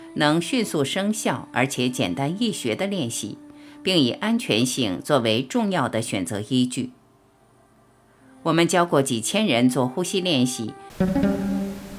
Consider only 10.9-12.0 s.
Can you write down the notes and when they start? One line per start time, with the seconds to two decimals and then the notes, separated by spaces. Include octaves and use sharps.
11.00 F#3
11.08 G3
11.15 C#4
11.23 G3